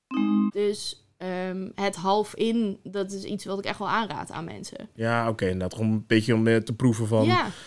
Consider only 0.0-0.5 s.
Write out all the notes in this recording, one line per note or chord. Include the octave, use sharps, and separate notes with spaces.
G#3 C4 D#4